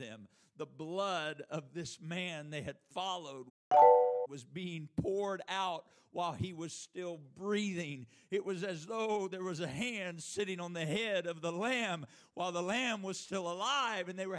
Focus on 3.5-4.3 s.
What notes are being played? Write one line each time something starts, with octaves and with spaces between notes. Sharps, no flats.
B4 D5 F#5 G5 A5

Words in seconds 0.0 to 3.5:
them. The blood of this man they had followed